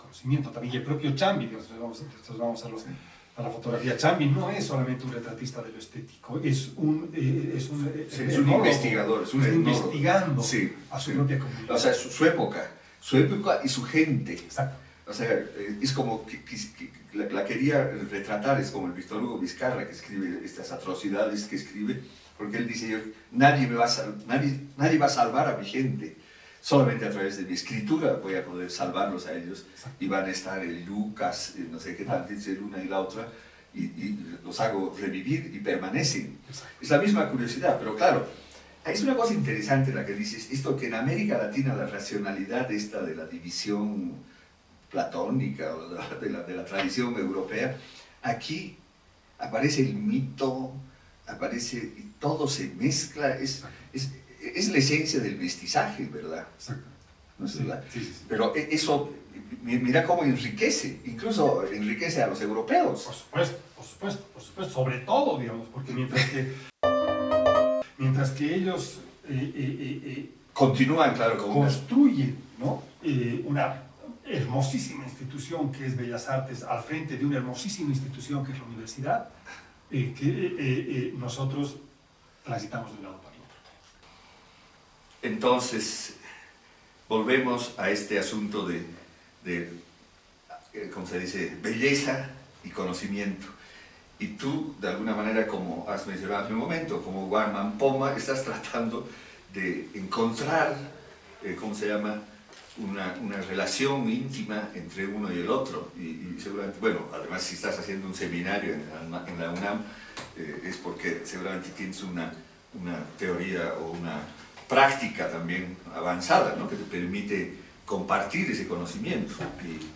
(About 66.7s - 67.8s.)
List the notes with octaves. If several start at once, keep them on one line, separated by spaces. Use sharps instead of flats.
C4 D5
D#4
D5
C4
D#5
C4
D5
C4 D#5